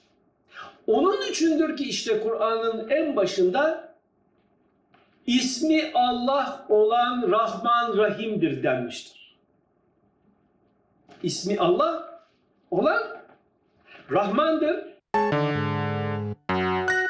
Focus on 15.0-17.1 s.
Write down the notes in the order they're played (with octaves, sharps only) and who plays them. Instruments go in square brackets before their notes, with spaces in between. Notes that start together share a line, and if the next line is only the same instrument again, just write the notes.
[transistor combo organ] G#3 G#4 C#5 [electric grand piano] A5
[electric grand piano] D3 [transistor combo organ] D#3 D5
[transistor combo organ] G#2
[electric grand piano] F#2 [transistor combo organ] F#4
[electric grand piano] F#6 A#6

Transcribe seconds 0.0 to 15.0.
Onun içindir ki işte Kur'an'ın en başında ismi Allah olan Rahman Rahim'dir denmiştir. İsmi Allah olan Rahman'dır.